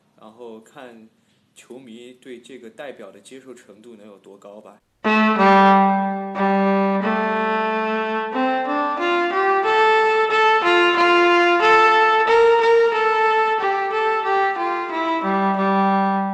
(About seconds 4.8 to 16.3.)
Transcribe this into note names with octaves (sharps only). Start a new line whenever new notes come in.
A3
G3
G3
A3
C4
D4
F4
G4
A4
A4
F4
F4
A4
A#4
A#4
A4
G4
A4
G4
F4
E4
G3
G3